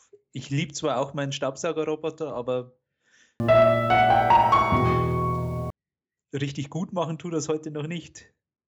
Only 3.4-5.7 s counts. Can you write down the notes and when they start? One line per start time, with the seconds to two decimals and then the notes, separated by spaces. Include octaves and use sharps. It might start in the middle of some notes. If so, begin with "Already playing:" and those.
Already playing: A#2 D5
3.48 E5
3.90 F#5
4.10 G5
4.30 A#5
4.52 C#6
4.72 E2 B2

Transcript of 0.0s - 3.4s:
ich liebe zwar auch meinen Staubsaugerroboter, aber